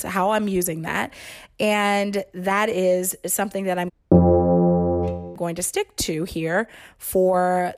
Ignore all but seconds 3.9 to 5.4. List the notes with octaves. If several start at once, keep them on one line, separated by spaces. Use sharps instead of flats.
F2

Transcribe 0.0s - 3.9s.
how I'm using that. And that is something that I'm